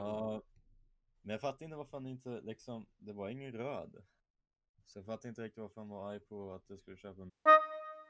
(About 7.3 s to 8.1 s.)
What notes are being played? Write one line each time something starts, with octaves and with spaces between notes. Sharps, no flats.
D#5